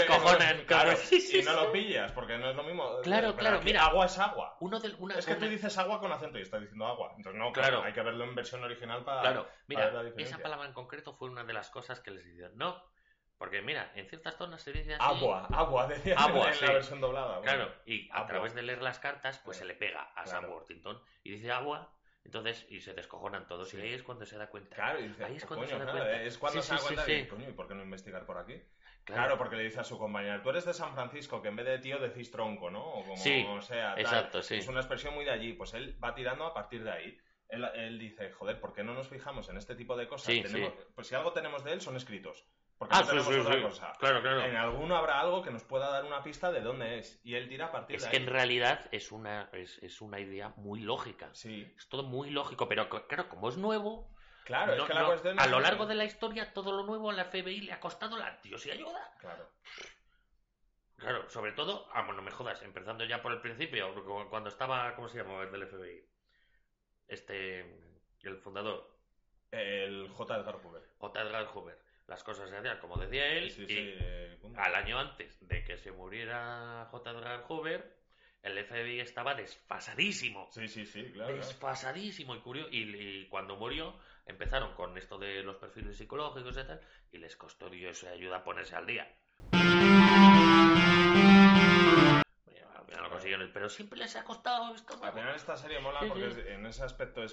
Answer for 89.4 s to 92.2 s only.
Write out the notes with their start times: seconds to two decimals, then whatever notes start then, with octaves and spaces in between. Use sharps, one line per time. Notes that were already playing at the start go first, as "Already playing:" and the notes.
89.54 F3
89.81 G3
90.00 F3
90.07 G3
90.34 E3
90.75 F3
91.15 G3
91.55 F3
91.86 E3
91.96 D3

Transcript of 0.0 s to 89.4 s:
descojonan, claro, claro. Sí, sí, y no sí. lo pillas porque no es lo mismo Claro, Pero claro, aquí mira. agua es agua Uno de, una, es que tú dices agua con acento y estás diciendo agua entonces no Claro. hay que verlo en versión original para, Claro, para mira, ver la diferencia. esa palabra en concreto fue una de las cosas que les dijeron. No, porque mira, en ciertas zonas se dice así. agua agua decía Agua, en sí. la versión doblada bueno. Claro, y a Agua. través de leer las cartas, pues se le pega a Sam Claro. Worthington y dice agua, entonces, y se descojonan todos. Sí. Y ahí es cuando se da cuenta. Claro, y dice, ahí es "Oh, cuando coño, se da cuenta. es cuando Sí, se da cuenta de, coño, ¿y por qué no investigar por aquí? Claro. Claro, porque le dice a su compañero, tú eres de San Francisco, que en vez de tío decís tronco, ¿no? O como Sí, sea, tal. exacto, sí. Es una expresión muy de allí, pues él va tirando a partir de ahí. Él, él dice, joder, ¿por qué no nos fijamos en este tipo de cosas? Sí, Tenemos- sí. Pues si algo tenemos de él, son escritos. Porque Ah, no sí, tenemos sí, otra sí. cosa. Claro, claro. En alguno habrá algo que nos pueda dar una pista de dónde es. Y él tira a partir Es de que ahí. en realidad es una, es, es una idea muy lógica. Sí. Es todo muy lógico, pero claro, como es nuevo, Claro, no- es que la no- cuestión a es- lo largo de la historia todo lo nuevo a la FBI le ha costado la Dios y ayuda. Claro. Claro, sobre todo, ah, bueno, no me jodas, empezando ya por el principio, cu- cuando estaba, ¿cómo se llama? El del FBI. Este, el fundador, El J. Edgar Hoover. J. Edgar Hoover. Las cosas se hacían como decía él, Sí, y eh, al año antes de que se muriera J. Edgar Hoover, el FBI estaba desfasadísimo. Sí, sí, sí, claro. Desfasadísimo y curioso. Y, y cuando murió, empezaron con esto de los perfiles psicológicos y tal, y les costó Dios ayuda a ponerse al día.